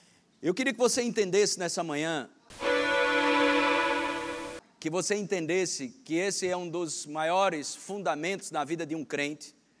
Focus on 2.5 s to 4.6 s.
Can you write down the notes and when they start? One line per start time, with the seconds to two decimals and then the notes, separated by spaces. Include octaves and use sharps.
2.61 D4 E4 B4 C#5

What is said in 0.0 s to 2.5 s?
Eu queria que você entendesse nessa manhã,